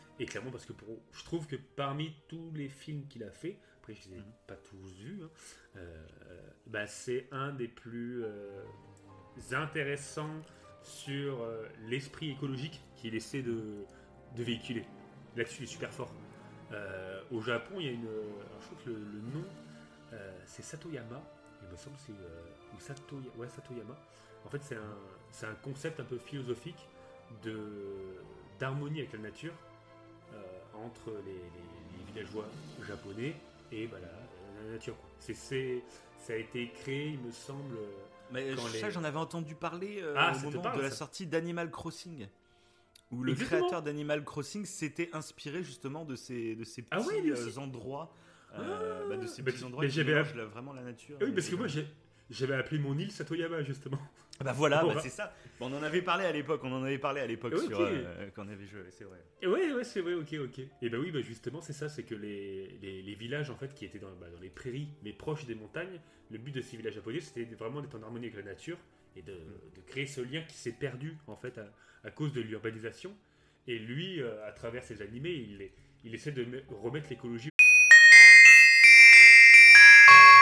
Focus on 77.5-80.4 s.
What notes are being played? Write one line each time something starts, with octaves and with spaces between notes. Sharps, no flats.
D#7
A#6
C7
E7
D7
C7
D7
G#6
C#6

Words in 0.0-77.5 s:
Et clairement, parce que pour, je trouve que parmi tous les films qu'il a fait, après je les ai Mhm. pas tous vus, hein, euh, bah, c'est un des plus euh, intéressants sur euh, l'esprit écologique qu'il essaie de, de véhiculer. Là-dessus, il est super fort. Au Japon, il y a une. alors, je crois que le, le nom, c'est Satoyama. Il me semble que c'est. ou ouais, Satoyama. En fait, c'est un, c'est un concept un peu philosophique de, d'harmonie avec la nature entre les, les- les villageois japonais et bah, la, la nature. quoi. Ça a été créé, il me semble. Mais Quand ça, les- j'en avais entendu parler euh, Ah, au moment parle, de la ça sortie d'Animal Crossing. Où le Exactement. créateur d'Animal Crossing s'était inspiré justement de ces, de ces petits Ah lui euh, endroits. euh, bah, de ces Bah, petits endroits qui mélangent la- vraiment la nature. Ah oui, parce que moi, j'ai, j'avais appelé mon île Satoyama, justement. Bah voilà, bah, c'est ça. On en avait parlé à l'époque, on en avait parlé à l'époque sur euh, quand on avait joué, c'est vrai. Et ouais, ouais, c'est vrai, ok, ok. Et bah oui, bah justement, c'est ça, c'est que les, les, les villages, en fait, qui étaient dans, bah, dans les prairies, mais proches des montagnes, le but de ces villages japonais, c'était vraiment d'être en harmonie avec la nature et de, de créer ce lien qui s'est perdu, en fait, à, à cause de l'urbanisation. Et lui, euh, à travers ses animés, il, est- il essaie de me- remettre l'écologie